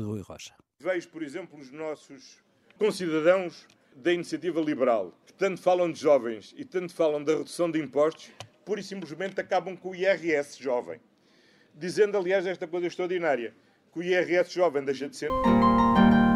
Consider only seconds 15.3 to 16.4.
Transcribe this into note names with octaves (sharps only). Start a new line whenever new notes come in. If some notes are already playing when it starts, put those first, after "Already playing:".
Already playing: C4 C6
A#2 G3 A#3 A#5
C6
A#5
D#3 G3 A#3 G5
G5